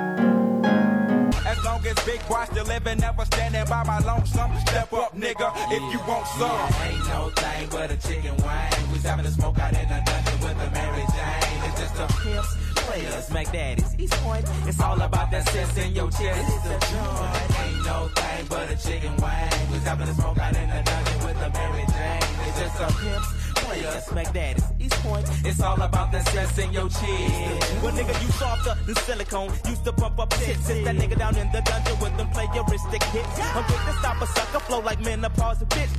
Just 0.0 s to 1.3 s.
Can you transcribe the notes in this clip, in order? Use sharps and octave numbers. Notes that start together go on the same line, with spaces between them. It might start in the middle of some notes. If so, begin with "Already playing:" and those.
Already playing: D#3 F#3 G#5
A#2 G3 C4
G#2 D#3 G#3 C#4 G#5
B2 G#3 B3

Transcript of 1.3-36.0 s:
As long as big boy still living, never standing by my lonesome. Step up, nigga, if you want some. Ain't no thing but a chicken wing. We's having a smoke out in the dungeon with a Mary Jane. It's just a pimps, players, Mac Daddies, East Point. It's all about that sense in your chest. It's the joint. Ain't no thing but a chicken wing. We's having a smoke out in the dungeon with a Mary Jane. It's just a pimps, players, Mac Daddies, East Point. It's all about that sense in your chest. Well, nigga, you softer than silicone. Used to pump up tits. Sit that nigga down in the dungeon with them playeristic hits. I'm quick to stop a sucker flow like menopause bitch.